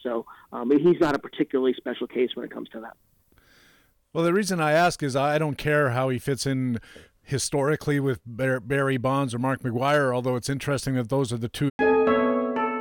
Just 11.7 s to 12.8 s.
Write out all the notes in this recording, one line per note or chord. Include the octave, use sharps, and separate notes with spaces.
C4 A4 D#5 G#5
B3 C#5 E5
A4